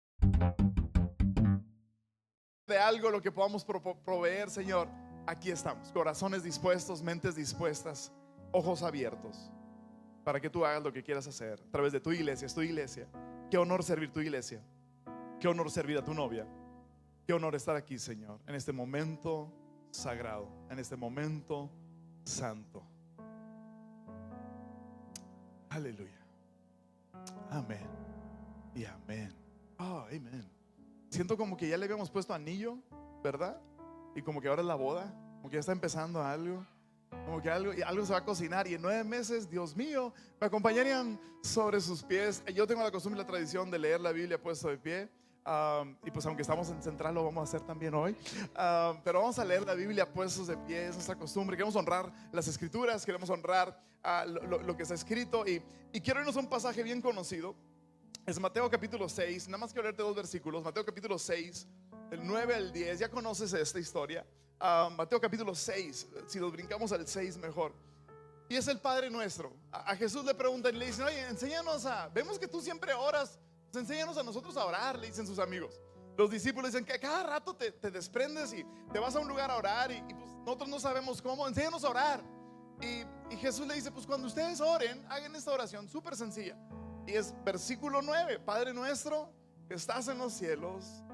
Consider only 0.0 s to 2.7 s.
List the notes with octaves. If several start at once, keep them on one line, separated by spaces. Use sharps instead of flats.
G2
E2
F2
G2
E2
F2
G2
A2
G2